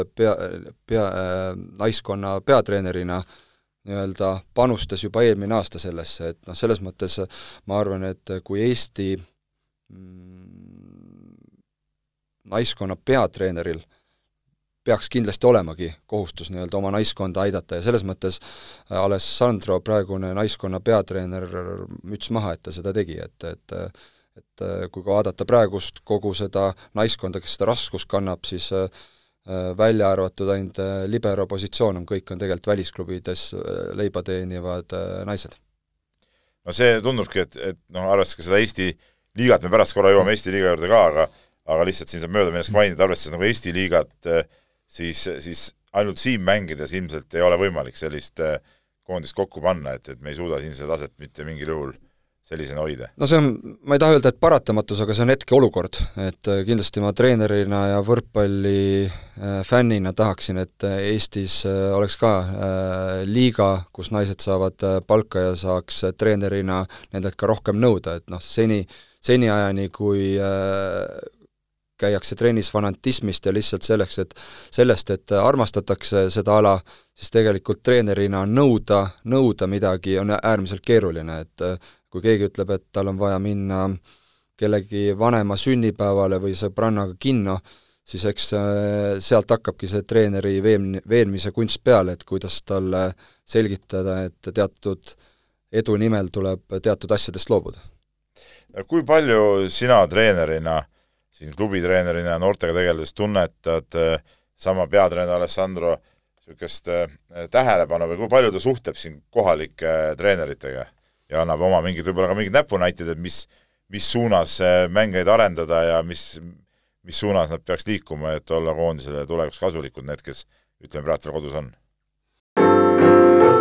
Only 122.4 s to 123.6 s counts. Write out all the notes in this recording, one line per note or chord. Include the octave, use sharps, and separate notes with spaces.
G2 F3 C4 A4
G2 F3 C4
B2 B3 A4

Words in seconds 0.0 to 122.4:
pea, pea äh,, naiskonna peatreenerina, nii-öelda panustas juba eelmine aasta sellesse, et noh, selles mõttes ma arvan, et kui Eesti mm, naiskonna peatreeneril äh, peaks kindlasti olemagi kohustus nii-öelda oma naiskonda aidata ja selles mõttes äh, Alessandro, praegune naiskonna peatreener, müts maha, et ta seda tegi, et, et et äh, kui ka vaadata praegust kogu seda naiskonda, kes seda raskust kannab, siis äh, välja arvatud ainult libero positsioon on, kõik on tegelikult välisklubides leiba teenivad naised. no see tundubki, et, et noh, arvestades ka seda Eesti liigat, me pärast korra jõuame Eesti liiga juurde ka, aga aga lihtsalt siin saab möödaminnes ka mainida, arvestades nagu Eesti liigat äh, siis, siis ainult siin mängides ilmselt ei ole võimalik sellist äh, koondist kokku panna, et, et me ei suuda siin seda taset mitte mingil juhul sellisena hoida. no see on, ma ei taha öelda, et paratamatus, aga see on hetkeolukord, et äh, kindlasti ma treenerina ja võrkpalli äh, fännina tahaksin, et Eestis oleks ka liiga, kus naised saavad palka ja saaks treenerina nendelt ka rohkem nõuda, et noh, seni, seniajani, kui käiakse trennis fanatismist ja lihtsalt selleks, et sellest, et armastatakse seda ala, siis tegelikult treenerina nõuda, nõuda midagi on äärmiselt keeruline, et kui keegi ütleb, et tal on vaja minna kellegi vanema sünnipäevale või sõbrannaga kinno, siis eks sealt hakkabki see treeneri veem-, veenmise kunst peale, et kuidas talle selgitada, et teatud edu nimel tuleb teatud asjadest loobuda. kui palju sina treenerina, siin klubitreenerina ja noortega tegeledes tunnetad sama peatreener Alessandro niisugust tähelepanu või kui palju ta suhtleb siin kohalike treeneritega ja annab oma mingid, võib-olla ka mingid näpunäited, et mis, mis suunas mängijaid arendada ja mis, mis suunas nad peaks liikuma, et olla koondisele tulevikus kasulikud, need, kes ütleme, praegu veel kodus on?